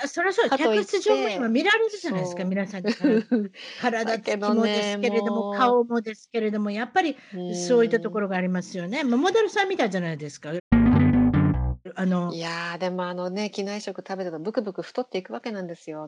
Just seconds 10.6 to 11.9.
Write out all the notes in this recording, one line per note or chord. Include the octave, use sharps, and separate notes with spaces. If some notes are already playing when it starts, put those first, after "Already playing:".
G#1 A#3
B3
F#2 D3 A#3
B3
G#1 B3
F#2 D3
B1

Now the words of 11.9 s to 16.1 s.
あのいやー、でもあのね、機内食食べたとブクブク太っていくわけなんですよ。